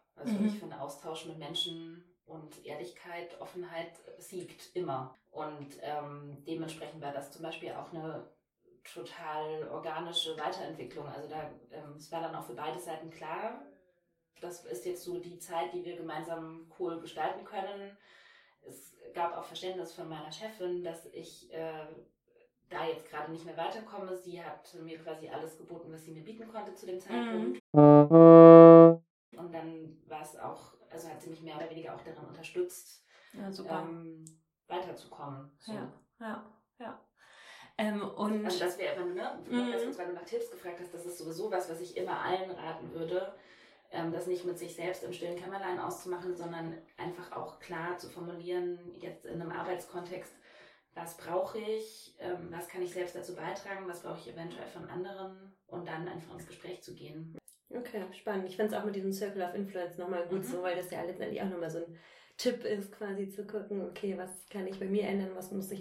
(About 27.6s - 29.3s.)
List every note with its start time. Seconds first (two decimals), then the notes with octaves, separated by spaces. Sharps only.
27.75 D3
28.12 E3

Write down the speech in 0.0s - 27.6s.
Also mhm. ich finde Austausch mit Menschen und Ehrlichkeit, Offenheit siegt immer. Und ähm, dementsprechend war das zum Beispiel auch eine total organische Weiterentwicklung. Also da, ähm, es war dann auch für beide Seiten klar, das ist jetzt so die Zeit, die wir gemeinsam cool gestalten können. Es gab auch Verständnis von meiner Chefin, dass ich äh, da jetzt gerade nicht mehr weiterkomme. Sie hat mir quasi alles geboten, was sie mir bieten konnte zu dem Zeitpunkt.